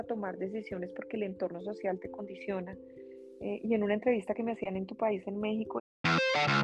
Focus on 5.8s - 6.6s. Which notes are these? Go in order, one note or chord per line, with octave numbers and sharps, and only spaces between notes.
E2
C5
D5 F#5
C#2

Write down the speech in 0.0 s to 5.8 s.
a tomar decisiones porque el entorno social te condiciona eh, y en una entrevista que me hacían en tu país, en México,